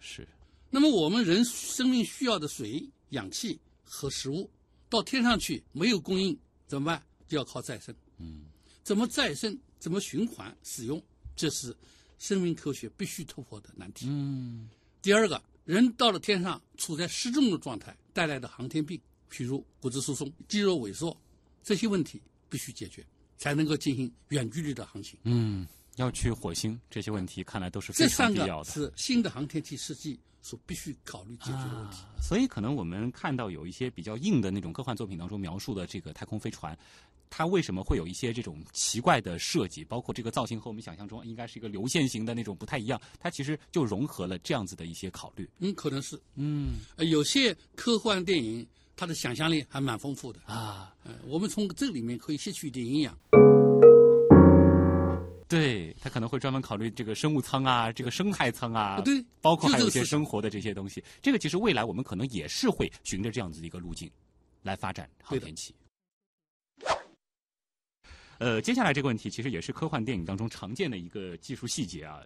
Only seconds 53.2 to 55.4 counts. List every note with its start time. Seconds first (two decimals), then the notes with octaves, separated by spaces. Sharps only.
53.33 C#3 G#3 B3 G#4
53.82 A#4
54.30 F2 D#3 F#3 C#4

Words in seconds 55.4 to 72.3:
对，它可能会专门考虑这个生物舱啊，这个生态舱啊，对包括还有一些生活的这些东西。这个其实未来我们可能也是会循着这样子的一个路径来发展航天器。呃，接下来这个问题其实也是科幻电影当中常见的一个技术细节啊。